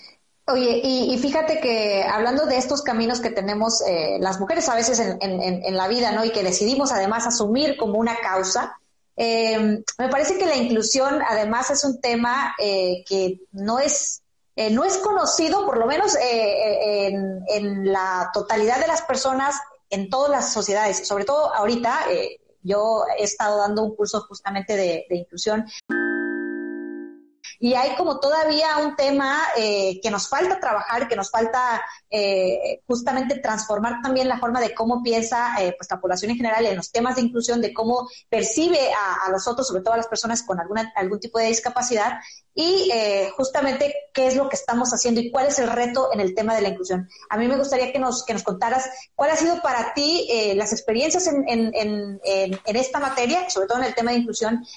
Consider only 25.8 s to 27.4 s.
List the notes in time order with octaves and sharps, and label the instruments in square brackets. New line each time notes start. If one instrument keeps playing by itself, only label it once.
[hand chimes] A#3 D4 F4 G6 A6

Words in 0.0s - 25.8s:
Oye, y, fíjate que hablando de estos caminos que tenemos eh, las mujeres a veces en, la vida, ¿no? Y que decidimos además asumir como una causa, eh, me parece que la inclusión además es un tema eh, que no es, no es conocido, por lo menos en, en, la totalidad de las personas en todas las sociedades, sobre todo ahorita yo he estado dando un curso justamente de, inclusión